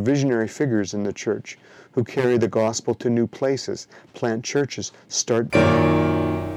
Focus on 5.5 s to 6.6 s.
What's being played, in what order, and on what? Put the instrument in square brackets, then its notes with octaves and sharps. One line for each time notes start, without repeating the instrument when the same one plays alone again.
[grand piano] F#2 A#2 D#3 C#5 D5 D7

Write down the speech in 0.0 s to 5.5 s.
visionary figures in the church who carry the gospel to new places, plant churches, start